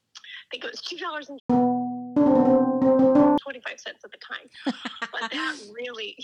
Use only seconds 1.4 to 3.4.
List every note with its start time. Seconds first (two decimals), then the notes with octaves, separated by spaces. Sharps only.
1.50 B3
2.16 D4
2.26 C4
2.35 B3
2.45 C4
2.82 C4
2.99 C4
3.15 D4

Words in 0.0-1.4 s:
I think it was two dollars and